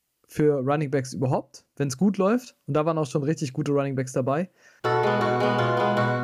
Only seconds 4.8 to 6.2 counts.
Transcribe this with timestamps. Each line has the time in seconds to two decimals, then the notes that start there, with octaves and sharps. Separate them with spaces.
4.84 B2 F#4 A4
5.03 G#3 B3
5.21 B2 F#4
5.40 G#3 B3
5.58 B2 F4
5.77 G#3 B3
5.97 B2 F#4